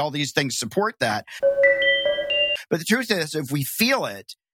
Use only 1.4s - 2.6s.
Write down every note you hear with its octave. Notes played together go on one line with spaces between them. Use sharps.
C#5
B6
G7
D5
F7